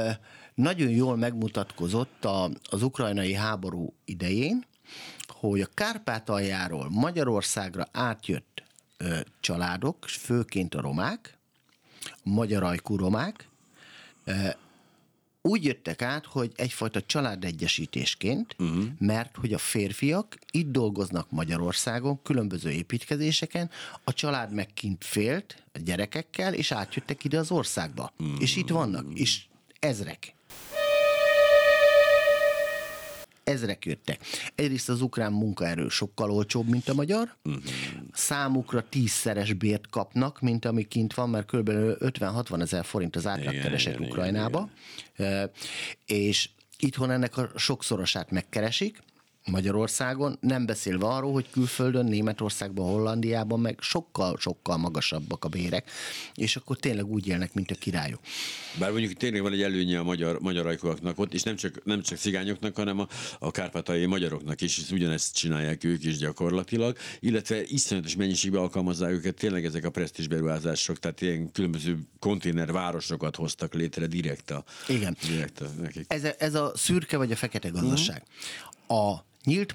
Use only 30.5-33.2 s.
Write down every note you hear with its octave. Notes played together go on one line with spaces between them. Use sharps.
D5 D#5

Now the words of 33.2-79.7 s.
ezrek jöttek. Egyrészt az ukrán munkaerő sokkal olcsóbb, mint a magyar. Uh-huh. Számukra tízszeres bért kapnak, mint ami kint van, mert kb. 50-60 ezer forint az átlagkereset Ukrajnába. Igen, igen. És itthon ennek a sokszorosát megkeresik, Magyarországon, nem beszélve arról, hogy külföldön, Németországban, Hollandiában meg sokkal-sokkal magasabbak a bérek, és akkor tényleg úgy élnek, mint a királyok. Bár mondjuk tényleg van egy előnye a magyar, magyar ajkúaknak ott, és nem csak, nem csak cigányoknak, hanem a, a kárpátai magyaroknak is, és ugyanezt csinálják ők is gyakorlatilag, illetve iszonyatos mennyiségben alkalmazzák őket tényleg ezek a presztis beruházások, tehát ilyen különböző konténervárosokat hoztak létre direkt a, Igen. Direkt a, nekik. Ez, a, ez a szürke vagy a fekete gazdaság. Uh-huh. A nyílt